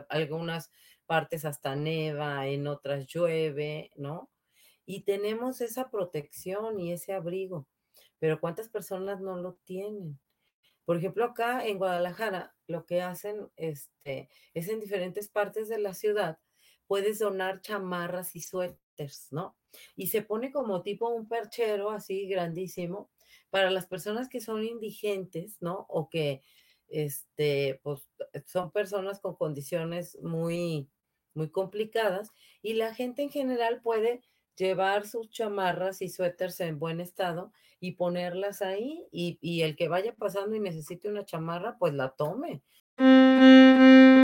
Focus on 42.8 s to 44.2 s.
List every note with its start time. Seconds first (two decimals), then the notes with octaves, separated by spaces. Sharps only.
43.00 C4
43.39 C4
43.78 C4